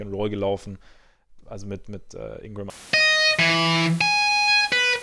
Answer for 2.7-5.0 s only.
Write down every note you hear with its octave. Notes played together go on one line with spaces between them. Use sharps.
D#5
E3
G#5
B4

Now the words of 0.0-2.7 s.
and Roll gelaufen, also mit, mit äh, Ingram